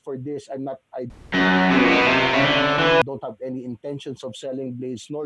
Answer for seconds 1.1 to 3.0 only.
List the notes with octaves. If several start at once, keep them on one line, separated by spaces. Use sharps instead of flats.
F#2
C3
B2
A#2
B2
C3
C#3
D3
E3